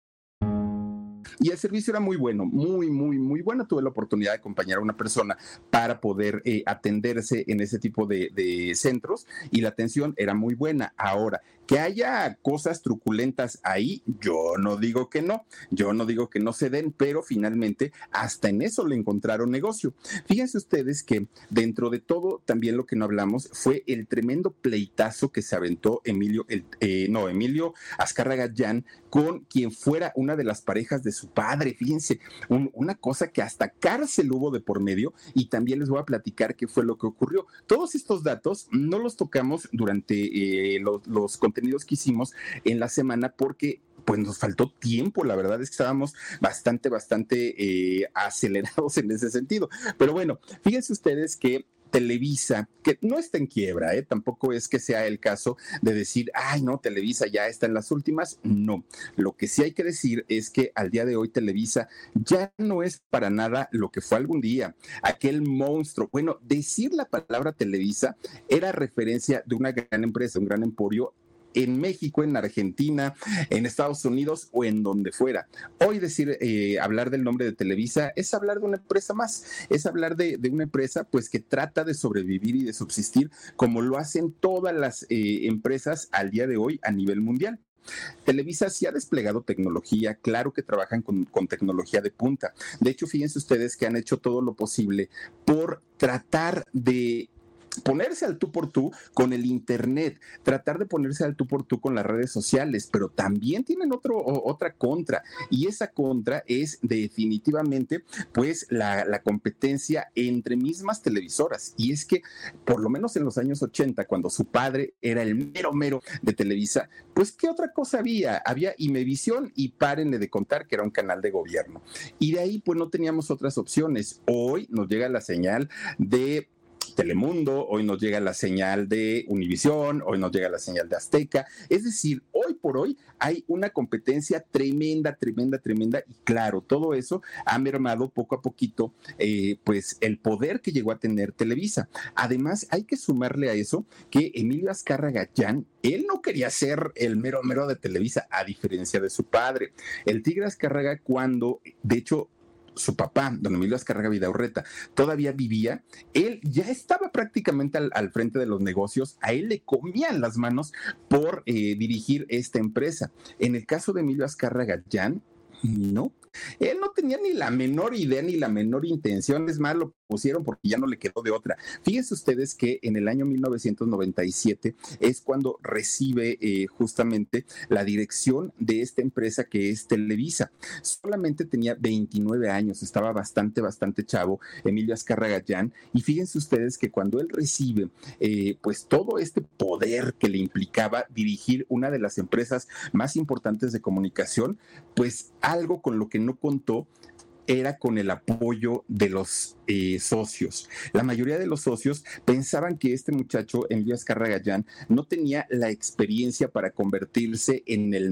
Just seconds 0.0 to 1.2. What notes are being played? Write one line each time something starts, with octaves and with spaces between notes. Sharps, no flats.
G#2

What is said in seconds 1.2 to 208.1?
y el servicio era muy bueno, muy, muy, muy bueno. Tuve la oportunidad de acompañar a una persona para poder eh, atenderse en ese tipo de centros y la atención era muy buena. Ahora, que haya cosas truculentas ahí, yo no digo que no, yo no digo que no se den, pero finalmente hasta en eso le encontraron negocio. Fíjense ustedes que dentro de todo, también lo que no hablamos fue el tremendo pleitazo que se aventó Emilio, el, eh, no, Emilio Azcárraga Jan con quien fuera una de las parejas de su padre. Fíjense, una cosa que hasta cárcel hubo de por medio y también les voy a platicar qué fue lo que ocurrió. Todos estos datos no los tocamos durante eh, los, los que hicimos en la semana porque pues nos faltó tiempo, la verdad es que estábamos bastante, bastante eh, acelerados en ese sentido. Pero bueno, fíjense ustedes que Televisa, que no está en quiebra, ¿eh? tampoco es que sea el caso de decir, ay, no, Televisa ya está en las últimas. No, lo que sí hay que decir es que al día de hoy Televisa ya no es para nada lo que fue algún día, aquel monstruo. Bueno, decir la palabra Televisa era referencia de una gran empresa, un gran emporio en México, en Argentina, en Estados Unidos o en donde fuera. Hoy decir, eh, hablar del nombre de Televisa es hablar de una empresa más, es hablar de, una empresa pues que trata de sobrevivir y de subsistir como lo hacen todas las eh, empresas al día de hoy a nivel mundial. Televisa sí ha desplegado tecnología, claro que trabajan con, con, tecnología de punta. De hecho, fíjense ustedes que han hecho todo lo posible por tratar de ponerse al tú por tú con el Internet, tratar de ponerse al tú por tú con las redes sociales, pero también tienen otro, otra contra y esa contra es definitivamente pues la, competencia entre mismas televisoras y es que por lo menos en los años 80 cuando su padre era el mero mero de Televisa, pues qué otra cosa había, había Imevisión y párenle de contar que era un canal de gobierno y de ahí pues no teníamos otras opciones. Hoy nos llega la señal de Telemundo, hoy nos llega la señal de Univisión, hoy nos llega la señal de Azteca. Es decir, hoy por hoy hay una competencia tremenda, tremenda, tremenda y claro, todo eso ha mermado poco a poquito eh, pues el poder que llegó a tener Televisa. Además, hay que sumarle a eso que Emilio Azcarra Gallán él no quería ser el mero mero de Televisa, a diferencia de su padre. El Tigre Azcárraga, cuando, de hecho, su papá, don Emilio Azcárraga Vidaurreta, todavía vivía, él ya estaba prácticamente al, frente de los negocios, a él le comían las manos por eh, dirigir esta empresa. En el caso de Emilio Azcárraga Jan, no, él no tenía ni la menor idea ni la menor intención, es más, lo pusieron porque ya no le quedó de otra. Fíjense ustedes que en el año 1997 es cuando recibe eh, justamente la dirección de esta empresa que es Televisa. Solamente tenía 29 años, estaba bastante, bastante chavo, Emilio Azcarra y fíjense ustedes que cuando él recibe eh, pues todo este poder que le implicaba dirigir una de las empresas más importantes de comunicación, pues algo con lo que no contó era con el apoyo de los eh, socios. La mayoría de los socios pensaban que este muchacho, Elías Carragallán, no tenía la experiencia para convertirse en el